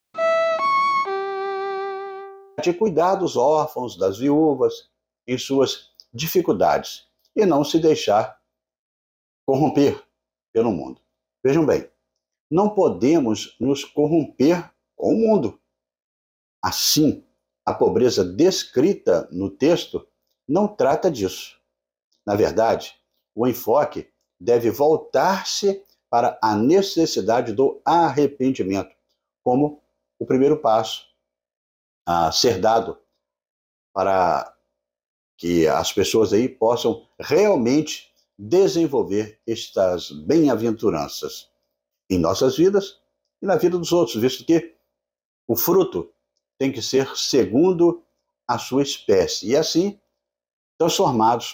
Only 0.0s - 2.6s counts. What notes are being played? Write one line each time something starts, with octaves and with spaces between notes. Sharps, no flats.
E5
C#6
G4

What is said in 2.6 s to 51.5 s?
de cuidar dos órfãos, das viúvas, em suas dificuldades, e não se deixar corromper pelo mundo. Vejam bem, não podemos nos corromper com o mundo. Assim, a pobreza descrita no texto não trata disso. Na verdade, o enfoque deve voltar-se para a necessidade do arrependimento, como o primeiro passo a ser dado para que as pessoas aí possam realmente desenvolver estas bem-aventuranças em nossas vidas e na vida dos outros, visto que o fruto tem que ser segundo a sua espécie e assim transformados